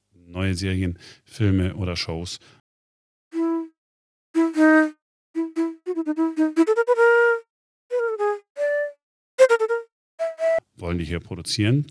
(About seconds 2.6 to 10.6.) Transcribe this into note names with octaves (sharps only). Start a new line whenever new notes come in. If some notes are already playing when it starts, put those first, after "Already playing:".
E4
E4
D#4
E4
E4
F#4
E4
D#4
E4
D#4
E4
A4
A#4
B4
A#4
B4
A#4
A4
G#4
D5
C5
A#4
A4
A#4
E5
E5